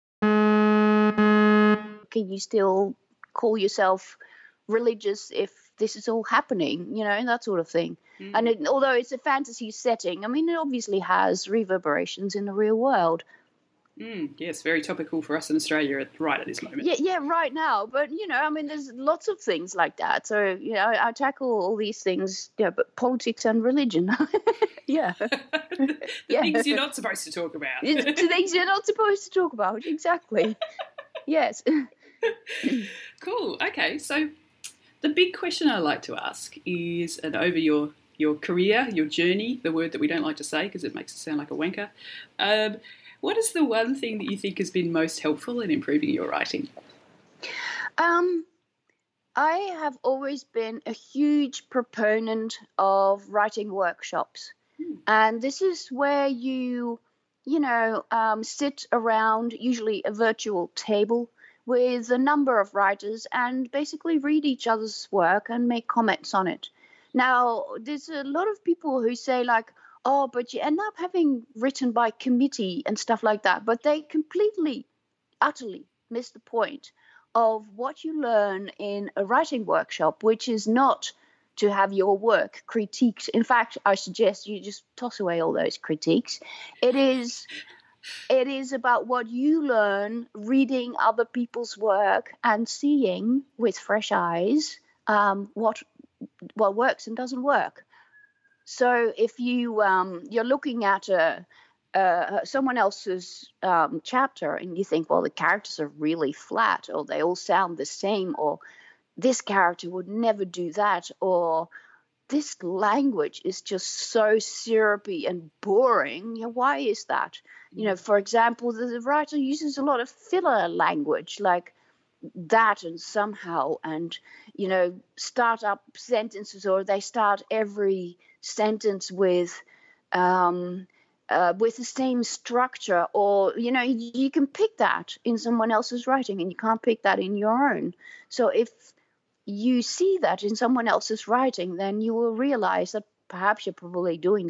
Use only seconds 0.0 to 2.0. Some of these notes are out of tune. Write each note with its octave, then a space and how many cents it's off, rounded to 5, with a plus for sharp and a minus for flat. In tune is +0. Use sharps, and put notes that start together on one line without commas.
G#3 +35
G#3 +30